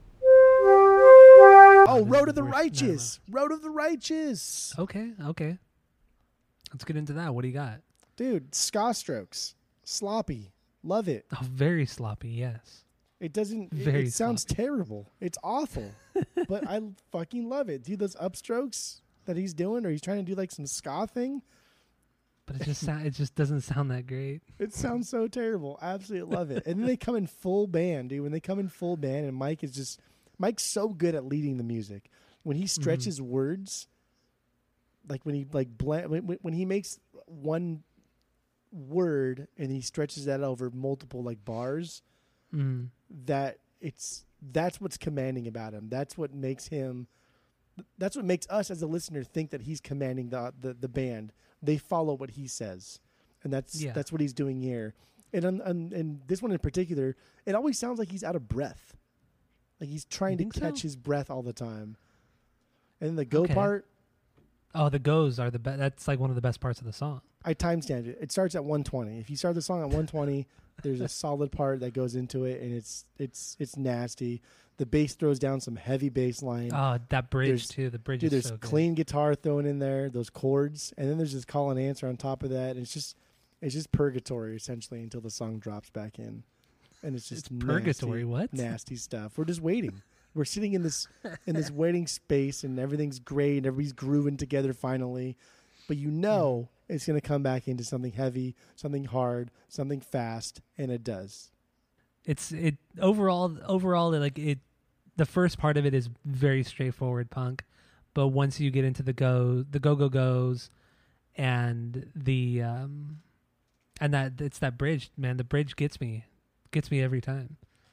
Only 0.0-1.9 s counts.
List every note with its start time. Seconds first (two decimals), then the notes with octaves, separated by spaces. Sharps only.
0.22 C5
0.60 G4
0.98 C5
1.35 G4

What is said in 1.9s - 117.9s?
oh, Road of the worst. No, no. Righteous. Road of the Righteous. Okay, okay. Let's get into that. What do you got? Dude, ska strokes. Sloppy. Love it. Oh, very sloppy. Yes. It doesn't. It, Very it sounds terrible. It's awful, but I fucking love it. Dude, those upstrokes that he's doing, or he's trying to do like some ska thing. But it just sound, it just doesn't sound that great. It sounds so terrible. I absolutely love it. And then they come in full band, dude. When they come in full band, and Mike is just Mike's so good at leading the music. When he mm-hmm. stretches words, like when he like blend when- when he makes one word and he stretches that over multiple like bars, Mm. that it's that's what's commanding about him. That's what makes him. That's what makes us as a listener think that he's commanding the the, the band. They follow what he says, and that's Yeah. that's what he's doing here. And on, on, and this one in particular, it always sounds like he's out of breath, like he's trying to think so? catch his breath all the time. And the go Okay. part, Oh, the goes are the best. That's like one of the best parts of the song. I timestamped it. It starts at 120. If you start the song at 120, there's a solid part that goes into it, and it's it's it's nasty. The bass throws down some heavy bass line. Oh, that bridge There's- too. The bridge Dude, is there's so good. clean guitar thrown in there, those chords, and then there's this call and answer on top of that. And it's just it's just purgatory essentially until the song drops back in, and it's just It's purgatory, nasty, what? nasty stuff. We're just waiting. We're sitting in this in this waiting space, and everything's great, and everybody's grooving together finally. But you know it's going to come back into something heavy, something hard, something fast, and it does. It's it overall overall like it. The first part of it is very straightforward punk, but once you get into the go the go go goes, and the um, and that it's that bridge man. The bridge gets me, gets me every time.